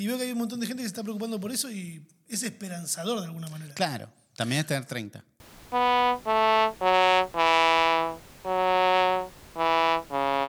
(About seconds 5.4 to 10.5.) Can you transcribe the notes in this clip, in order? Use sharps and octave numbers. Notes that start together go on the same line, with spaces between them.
B3
A3
F#3
E3
F#3
E3
C#3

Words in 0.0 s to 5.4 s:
Y veo que hay un montón de gente que se está preocupando por eso y es esperanzador de alguna manera. Claro, también es tener 30.